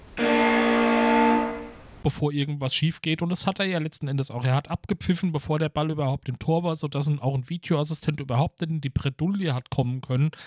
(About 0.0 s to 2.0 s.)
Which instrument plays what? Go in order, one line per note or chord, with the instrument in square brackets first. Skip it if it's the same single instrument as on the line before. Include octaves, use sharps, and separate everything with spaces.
[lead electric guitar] A#3 D4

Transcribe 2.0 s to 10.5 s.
bevor irgendwas schief geht. Und das hat er ja letzten Endes auch. Er hat abgepfiffen, bevor der Ball überhaupt im Tor war, sodass auch ein Videoassistent überhaupt in die Bredouille hat kommen können,